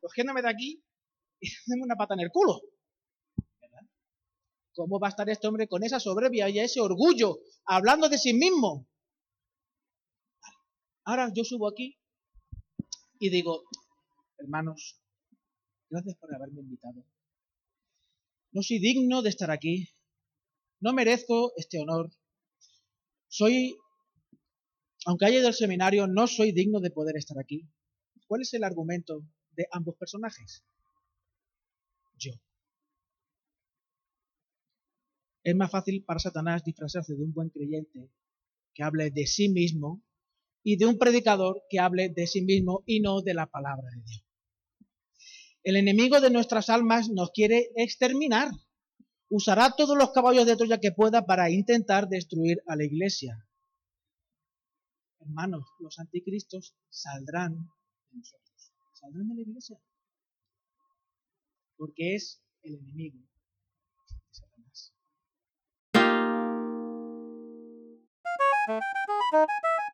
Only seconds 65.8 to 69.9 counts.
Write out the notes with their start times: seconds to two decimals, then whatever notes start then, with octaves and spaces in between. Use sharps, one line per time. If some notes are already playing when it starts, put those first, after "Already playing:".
65.94 A#3 D#4 F4 G4
68.25 F5
68.39 C#5
68.52 G#5
68.68 A3
68.81 G5
68.95 G5
69.08 G#4
69.20 B5
69.33 D#4
69.48 G#5
69.64 E5
69.78 G#5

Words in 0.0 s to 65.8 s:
cogiéndome de aquí y dándome una pata en el culo. ¿Cómo va a estar este hombre con esa soberbia y ese orgullo, hablando de sí mismo? Ahora yo subo aquí y digo, hermanos, gracias por haberme invitado. No soy digno de estar aquí. No merezco este honor. Soy, aunque haya ido al seminario, no soy digno de poder estar aquí. ¿Cuál es el argumento de ambos personajes? Yo. Es más fácil para Satanás disfrazarse de un buen creyente que hable de sí mismo y de un predicador que hable de sí mismo y no de la palabra de Dios. El enemigo de nuestras almas nos quiere exterminar. Usará todos los caballos de Troya que pueda para intentar destruir a la iglesia. Hermanos, los anticristos saldrán de nosotros. Saldrán de la iglesia. Porque es el enemigo de Satanás.